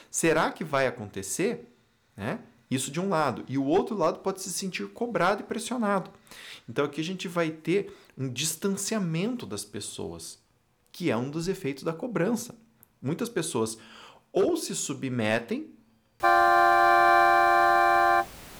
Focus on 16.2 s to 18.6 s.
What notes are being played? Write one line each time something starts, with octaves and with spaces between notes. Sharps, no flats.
F4 D5 G5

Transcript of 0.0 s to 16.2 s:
Será que vai acontecer? Né? Isso de um lado. E o outro lado pode se sentir cobrado e pressionado. Então, aqui a gente vai ter um distanciamento das pessoas, que é um dos efeitos da cobrança. Muitas pessoas ou se submetem